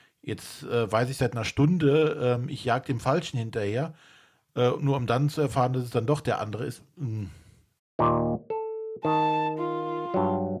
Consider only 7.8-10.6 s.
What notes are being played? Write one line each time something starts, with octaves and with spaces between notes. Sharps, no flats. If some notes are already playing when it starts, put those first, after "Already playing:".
D#2 A#2 D5
A4
D#3 A5
F4
G2 F#3